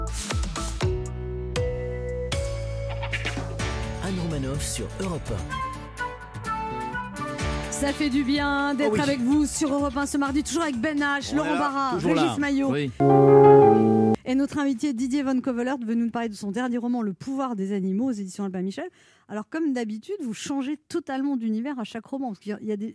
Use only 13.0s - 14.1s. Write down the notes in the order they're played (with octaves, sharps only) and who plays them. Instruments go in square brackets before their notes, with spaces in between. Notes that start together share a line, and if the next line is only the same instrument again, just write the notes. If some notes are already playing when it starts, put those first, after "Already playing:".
Already playing: [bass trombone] C#3 [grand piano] F4 F5
[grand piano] G4 G5
G#4 G#5
G#4 G#5
[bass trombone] A2 [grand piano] G4 G5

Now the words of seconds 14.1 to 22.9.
et notre invité Didier Von Covelert veut nous parler de son dernier roman Le pouvoir des animaux aux éditions Albin Michel. Alors comme d'habitude, vous changez totalement d'univers à chaque roman parce qu'il y a des,